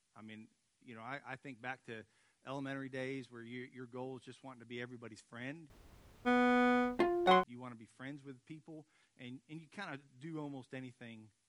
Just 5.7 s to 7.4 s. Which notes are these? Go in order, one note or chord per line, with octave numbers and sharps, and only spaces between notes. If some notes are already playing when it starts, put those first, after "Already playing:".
B3
F4
F#3 F#5 C6